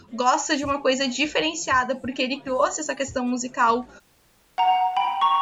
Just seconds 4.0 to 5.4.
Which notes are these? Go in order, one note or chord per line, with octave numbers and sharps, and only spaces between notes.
F#5 A#5
G5 B5
A#5 C#6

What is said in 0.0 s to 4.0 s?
gosta de uma coisa diferenciada, porque ele trouxe essa questão musical